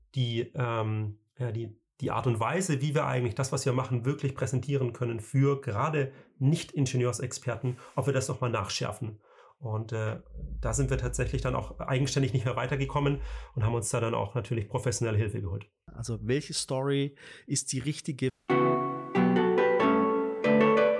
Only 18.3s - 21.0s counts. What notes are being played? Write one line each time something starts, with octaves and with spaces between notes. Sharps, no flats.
C#3 E3 B3 E4 F#4
B2 F#3 B3 G4
F#4 A4
G4 B4
G2 D3 A3 C#4 A4 C#5
D2 D3 A3 B4 D5
A4 C#5
B4 D5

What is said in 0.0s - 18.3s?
die, ähm, ja, die, die Art und Weise, wie wir eigentlich das, was wir machen, wirklich präsentieren können für gerade Nicht-Ingenieursexperten, ob wir das nochmal nachschärfen. Und äh, da sind wir tatsächlich dann auch eigenständig nicht mehr weitergekommen und haben uns da dann auch natürlich professionelle Hilfe geholt. Also welche Story ist die richtige